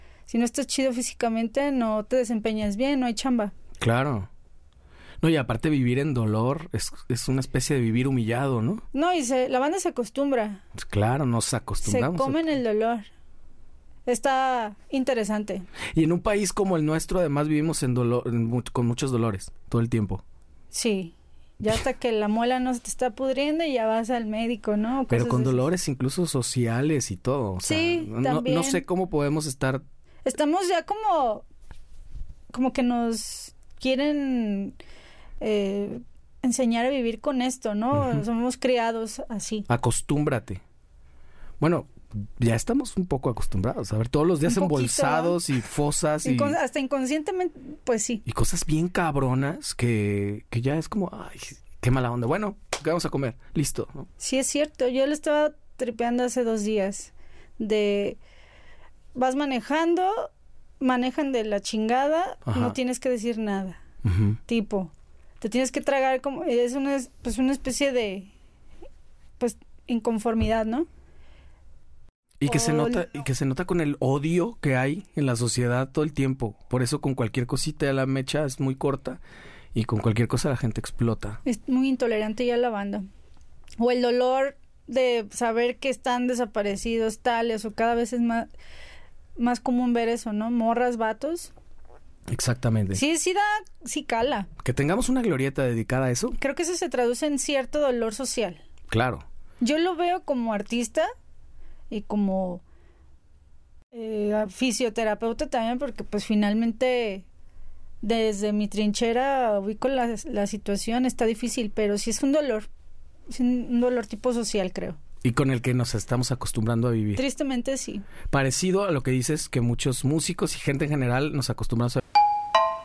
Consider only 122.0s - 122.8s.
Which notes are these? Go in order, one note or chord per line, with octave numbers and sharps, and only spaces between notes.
G#5
E5 A5 C6